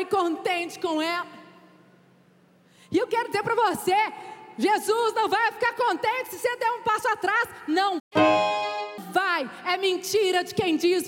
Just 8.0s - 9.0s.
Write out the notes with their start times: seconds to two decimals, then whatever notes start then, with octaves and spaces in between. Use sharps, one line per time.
8.15 D#4 G#4 C5 F#5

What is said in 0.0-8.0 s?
contente com ela. E eu quero dizer para você: Jesus não vai ficar contente se você der um passo atrás. Não